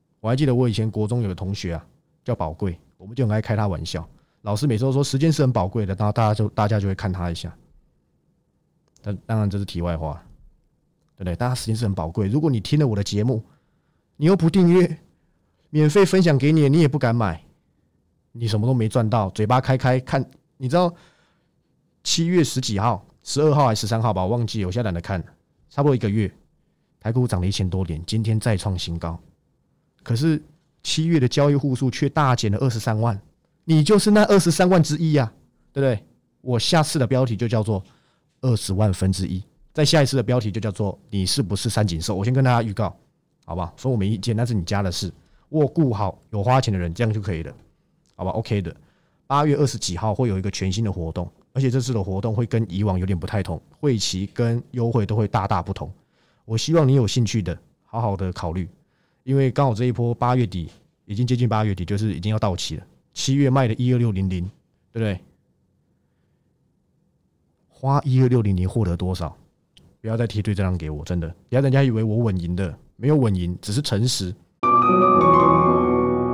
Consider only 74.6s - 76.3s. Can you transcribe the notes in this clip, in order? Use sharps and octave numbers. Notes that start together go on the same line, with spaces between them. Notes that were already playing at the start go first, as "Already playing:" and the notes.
B2 D6
D#6
F#3
D6
E2
C#6
C6
E2 C#6
B2